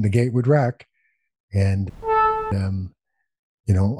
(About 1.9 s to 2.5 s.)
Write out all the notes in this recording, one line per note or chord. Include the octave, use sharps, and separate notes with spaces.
A4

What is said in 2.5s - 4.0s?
um, you know,